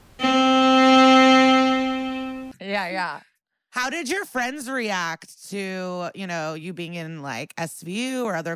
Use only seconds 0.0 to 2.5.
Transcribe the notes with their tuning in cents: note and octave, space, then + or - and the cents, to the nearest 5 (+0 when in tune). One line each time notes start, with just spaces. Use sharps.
C4 +0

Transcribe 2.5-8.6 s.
Yeah, yeah. How did your friends react to, you know, you being in like SVU or other